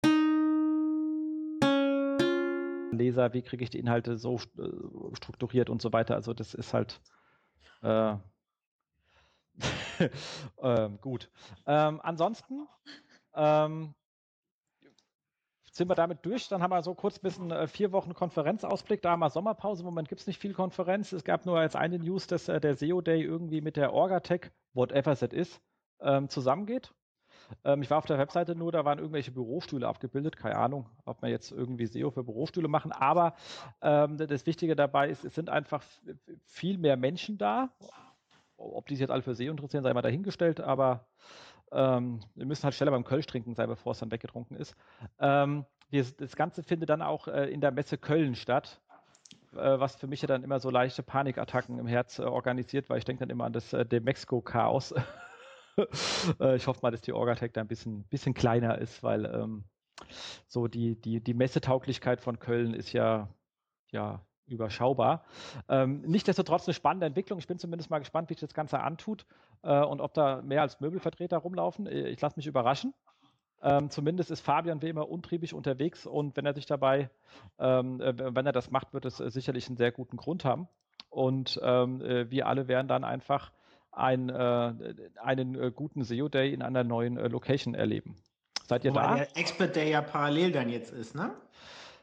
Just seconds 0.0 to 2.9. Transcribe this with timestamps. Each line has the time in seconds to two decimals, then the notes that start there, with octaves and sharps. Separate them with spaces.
0.04 D#4
1.62 C#4
2.19 F4